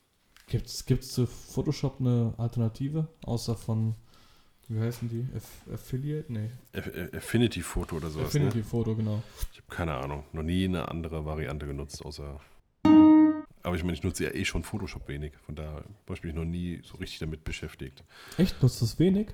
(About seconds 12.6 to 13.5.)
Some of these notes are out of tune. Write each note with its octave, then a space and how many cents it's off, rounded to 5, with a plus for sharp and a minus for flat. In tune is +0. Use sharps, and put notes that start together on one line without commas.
D#4 -5